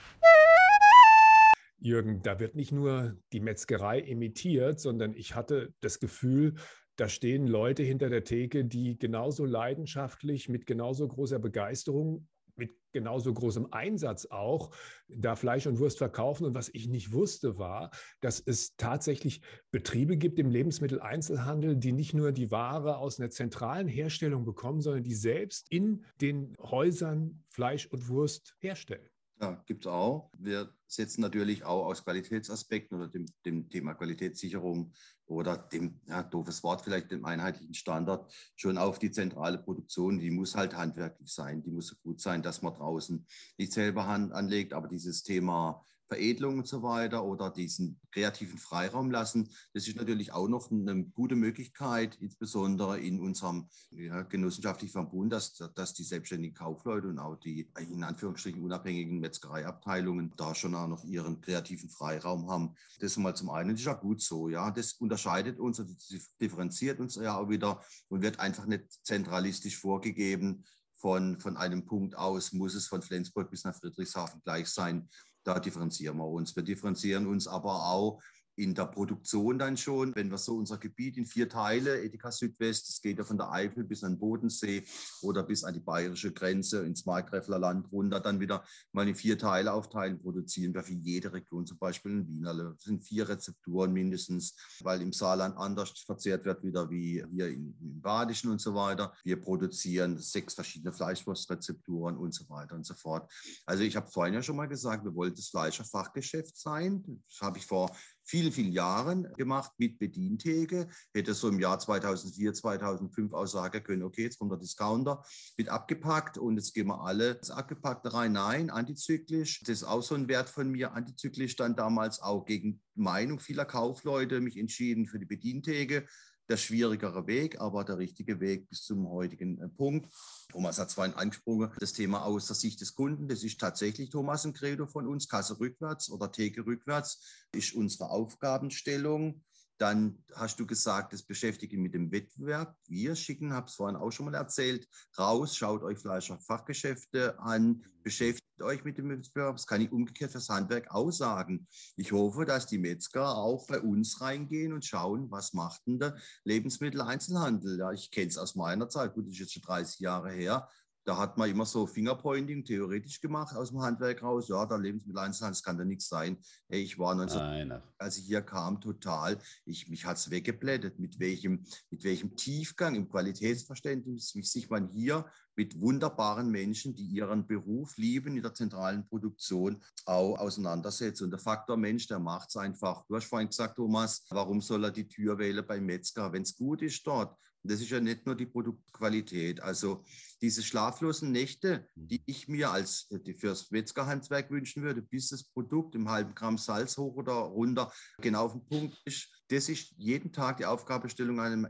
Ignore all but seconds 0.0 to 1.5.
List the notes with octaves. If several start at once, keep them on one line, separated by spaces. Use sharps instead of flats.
E5
D#5
E5
F#5
G#5
G#5
B5
A5